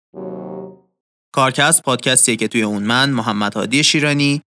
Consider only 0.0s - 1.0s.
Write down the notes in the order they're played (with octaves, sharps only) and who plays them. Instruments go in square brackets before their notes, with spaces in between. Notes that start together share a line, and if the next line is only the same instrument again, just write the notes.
[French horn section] D#2 C3 F#3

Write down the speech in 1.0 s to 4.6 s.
کارکست پادکستیه که توی اون من محمد هادی شیرانی